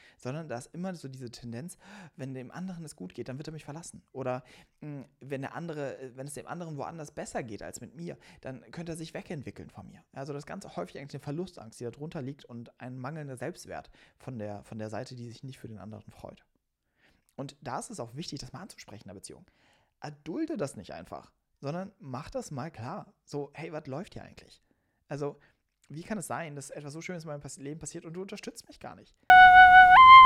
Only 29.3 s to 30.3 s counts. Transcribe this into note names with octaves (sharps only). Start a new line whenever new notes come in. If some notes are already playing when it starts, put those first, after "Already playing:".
Already playing: F#5
C6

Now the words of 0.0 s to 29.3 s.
Sondern da ist immer so diese Tendenz, wenn dem anderen es gut geht, dann wird er mich verlassen. Oder mh, hm, wenn der andere, wenn es dem anderen woanders besser geht als mit mir, dann könnte er sich wegentwickeln von mir. Also das Ganze häufig eigentlich eine Verlustangst, die darunter liegt und ein mangelnder Selbstwert von der, von der Seite, die sich nicht für den anderen freut. Und da ist es auch wichtig, das mal anzusprechen in der Beziehung. Erdulde das nicht einfach sondern mach das mal klar. So, hey, was läuft hier eigentlich? Also, wie kann es sein, dass etwas so Schönes in meinem Leben passiert und du unterstützt mich gar nicht?